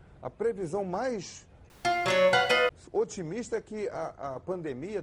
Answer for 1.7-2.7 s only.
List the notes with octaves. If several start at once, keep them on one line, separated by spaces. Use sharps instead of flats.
F4
F#3 D4 C#5
B4 F5 F#5
F4 B4 D#5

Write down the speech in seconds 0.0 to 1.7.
A previsão mais